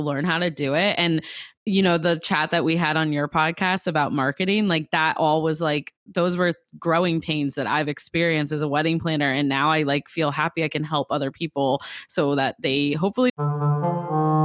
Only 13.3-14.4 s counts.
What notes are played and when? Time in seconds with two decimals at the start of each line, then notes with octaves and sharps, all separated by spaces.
13.38 D3
13.61 D3
13.83 F3
14.04 D#3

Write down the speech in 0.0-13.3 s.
learn how to do it and you know the chat that we had on your podcast about marketing like that all was like those were growing pains that i've experienced as a wedding planner. And now i like feel happy i can help other people so that they hopefully